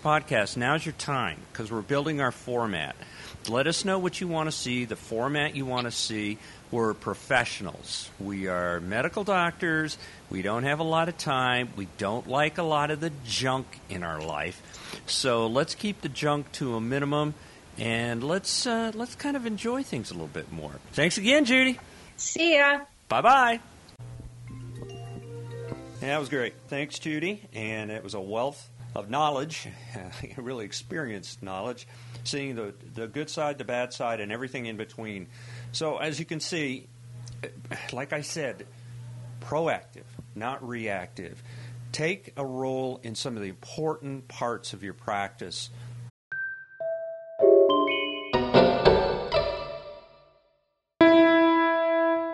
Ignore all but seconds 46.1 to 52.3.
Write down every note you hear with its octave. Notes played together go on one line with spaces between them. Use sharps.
G6
E5
F4 G4 G#4 C#5 D#5 E5
D4 C6 G7
C#7 D#7 F#7
B2 A#5
B1 C3 D4 F4 B4 D5
D#3 F#3 G4 A4 B4
D5 E5 B5
E4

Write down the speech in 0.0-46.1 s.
podcast now's your time because we're building our format. Let us know what you want to see the format you want to see. We're professionals. We are medical doctors. We don't have a lot of time. We don't like a lot of the junk in our life. So let's keep the junk to a minimum and let's uh, let's kind of enjoy things a little bit more. Thanks again, Judy. See ya. Bye bye. Yeah, that was great. Thanks, Judy. And it was a wealth of knowledge, really experienced knowledge, seeing the the good side, the bad side, and everything in between. So, as you can see, like I said, proactive, not reactive. Take a role in some of the important parts of your practice